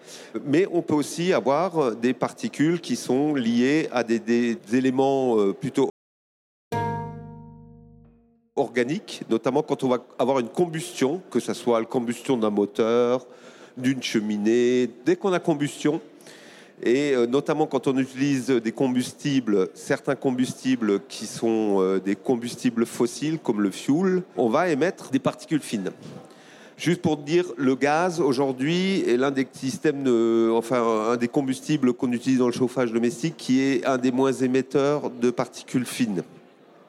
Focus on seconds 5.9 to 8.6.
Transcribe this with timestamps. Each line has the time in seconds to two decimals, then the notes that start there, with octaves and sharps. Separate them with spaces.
6.72 G#1 A#3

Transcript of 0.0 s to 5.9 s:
Mais on peut aussi avoir des particules qui sont liées à des, éléments euh, plutôt